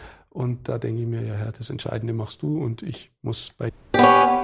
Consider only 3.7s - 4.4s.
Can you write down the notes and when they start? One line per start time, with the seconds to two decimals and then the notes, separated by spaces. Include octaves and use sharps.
3.94 G4
3.99 B3
4.03 C#4